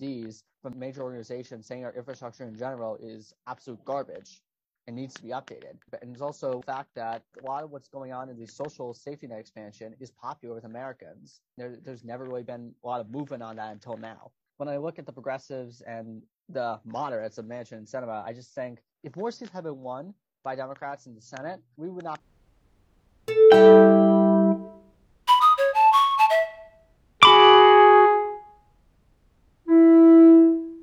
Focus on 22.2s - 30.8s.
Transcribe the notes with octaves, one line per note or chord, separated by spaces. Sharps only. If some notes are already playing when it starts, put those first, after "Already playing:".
A4
G3 E4 G4 A4 G5
B5
D#6
C#5
A5
C#6
A5
E5
F#4 G#4 B5 D6
E4